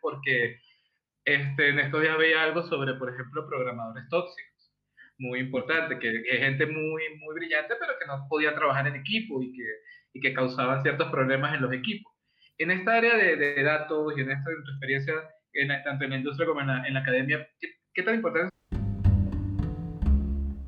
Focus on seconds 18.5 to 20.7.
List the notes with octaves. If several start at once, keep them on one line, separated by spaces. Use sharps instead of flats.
G#1 G2
E2 G2
D4
D3 E3
C#2 G#3